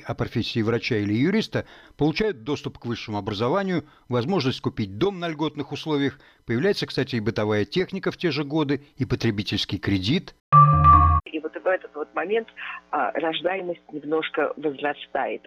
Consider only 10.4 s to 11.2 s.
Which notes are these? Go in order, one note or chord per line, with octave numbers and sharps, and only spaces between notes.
D3 D6
E2
D6
E2 C#6